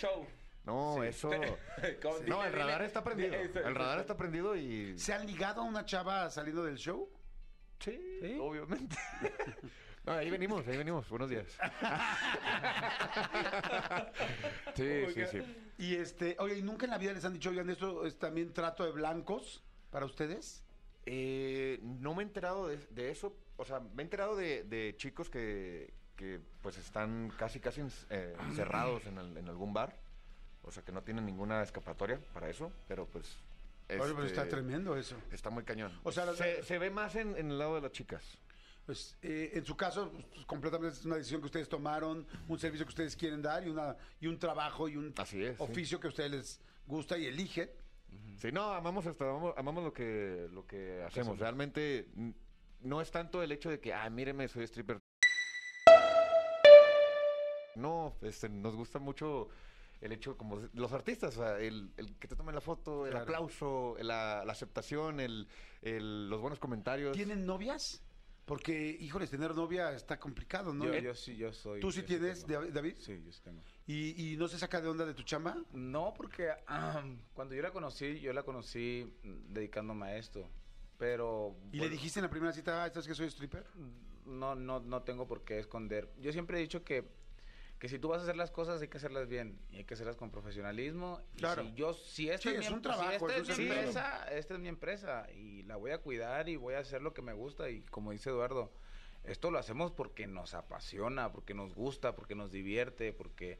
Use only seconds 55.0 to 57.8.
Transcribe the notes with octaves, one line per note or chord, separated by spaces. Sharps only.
B6
E5
D5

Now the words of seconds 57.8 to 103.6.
No, este, nos gusta mucho el hecho, como los artistas, o sea, el, el que te tomen la foto, el Claro. aplauso, la, la aceptación, el, el- los buenos comentarios. ¿Tienen novias? Porque, híjoles, tener novia está complicado, ¿no? Yo, Eh, yo sí, yo soy. ¿Tú sí tienes, tengo. David? Sí, yo sí tengo. ¿Y, y no se saca de onda de tu chamba? No, porque ah, cuando yo la conocí, yo la conocí mm, dedicándome a esto. Pero. ¿Y le dijiste en la primera cita, ah, ¿sabes que soy stripper? No, no, no tengo por qué esconder. Yo siempre he dicho que, que si tú vas a hacer las cosas, hay que hacerlas bien. Y hay que hacerlas con profesionalismo. Y Claro. Si yo, si esta Sí, es, es mi, un trabajo, si esta es mi empresa, esta es mi empresa. Y la voy a cuidar y voy a hacer lo que me gusta. Y como dice Eduardo, esto lo hacemos porque nos apasiona, porque nos gusta, porque nos divierte, porque